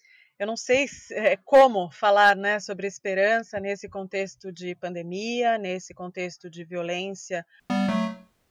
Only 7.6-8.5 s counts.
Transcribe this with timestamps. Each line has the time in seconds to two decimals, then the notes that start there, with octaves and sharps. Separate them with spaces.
7.70 G3 B3
7.88 F#3 A3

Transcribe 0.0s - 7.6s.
Eu não sei é, como falar né, sobre esperança nesse contexto de pandemia, nesse contexto de violência